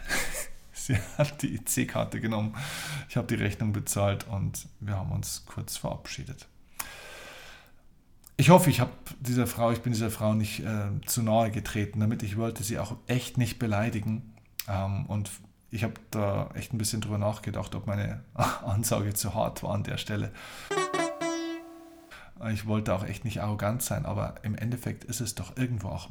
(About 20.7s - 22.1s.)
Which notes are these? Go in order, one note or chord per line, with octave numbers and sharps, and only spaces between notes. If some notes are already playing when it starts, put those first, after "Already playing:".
G4
F#4
F#4
E4
E4